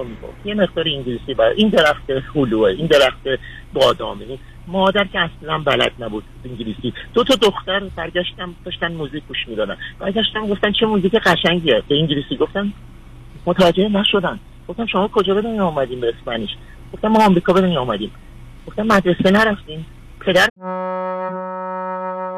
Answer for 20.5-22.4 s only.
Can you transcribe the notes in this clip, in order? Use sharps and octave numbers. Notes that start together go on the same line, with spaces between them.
F#3
F#3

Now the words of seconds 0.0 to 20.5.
می‌گفت. یه مقدار انگلیسی برای این درخت هلوه این درخت بادامه. مادر که اصلا بلد نبود انگلیسی. دو تا دختر برگشتم داشتن موزیک گوش می‌دادن. برگشتم گفتن چه موزیک قشنگیه. به انگلیسی گفتن متوجه نشدن گفتم شما کجا به دنیا به اسپانیش؟ گفتم ما آمریکا به دنیا آمدیم گفتم مدرسه نرفتیم پدر